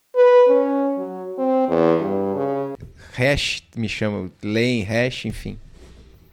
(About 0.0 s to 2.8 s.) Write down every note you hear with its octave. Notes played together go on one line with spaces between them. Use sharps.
B4
C#4
F#3
C4
E2
G2
C#3